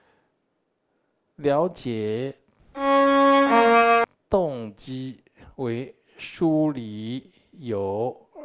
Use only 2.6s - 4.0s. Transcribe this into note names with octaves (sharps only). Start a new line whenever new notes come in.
C#4
A#3